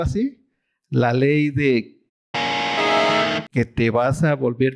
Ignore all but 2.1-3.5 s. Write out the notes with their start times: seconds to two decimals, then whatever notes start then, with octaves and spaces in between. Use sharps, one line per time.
2.35 A#3 C#4
2.78 D#4 G#4 E5
3.09 D#3 A3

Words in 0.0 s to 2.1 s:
así, la ley de